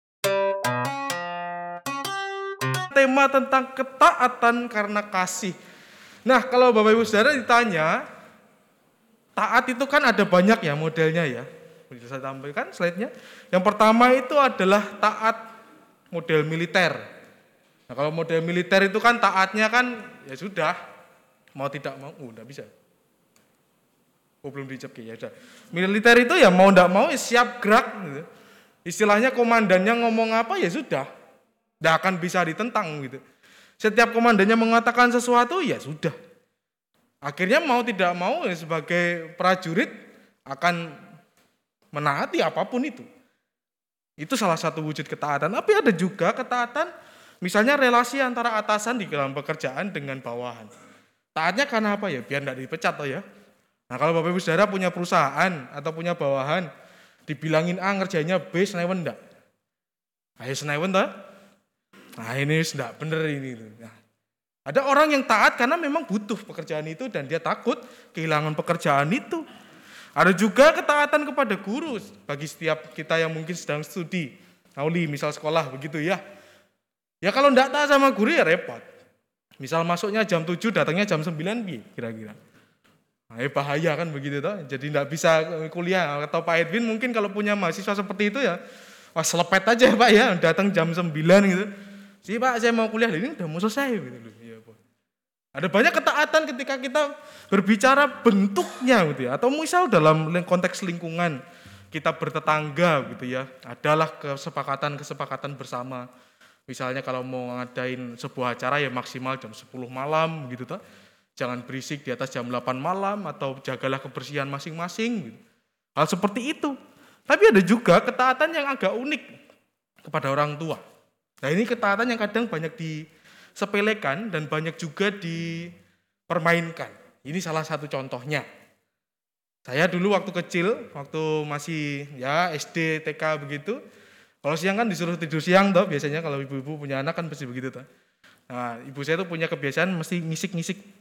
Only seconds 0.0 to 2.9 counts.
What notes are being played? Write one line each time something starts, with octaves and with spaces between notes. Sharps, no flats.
G3
B2
C#4
F3
C#4
G4
C3
F#4